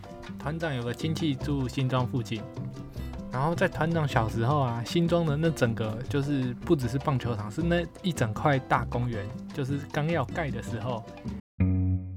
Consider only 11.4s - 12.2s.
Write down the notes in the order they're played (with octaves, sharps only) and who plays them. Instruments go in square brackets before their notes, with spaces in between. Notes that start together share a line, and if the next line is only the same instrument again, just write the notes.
[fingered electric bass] F#2